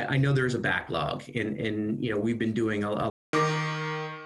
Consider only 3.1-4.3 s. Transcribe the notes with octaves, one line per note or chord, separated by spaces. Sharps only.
D#3 D6 A#6